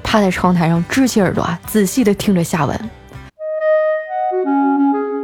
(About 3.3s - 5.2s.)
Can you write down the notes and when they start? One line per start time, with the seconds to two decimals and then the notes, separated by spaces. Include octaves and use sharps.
3.40 D#5
3.61 D#5
4.07 F#5
4.32 F#4
4.45 C#4
4.78 C#4
4.94 G#4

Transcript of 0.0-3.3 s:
趴在窗台上，支起耳朵啊，仔细的听着下文。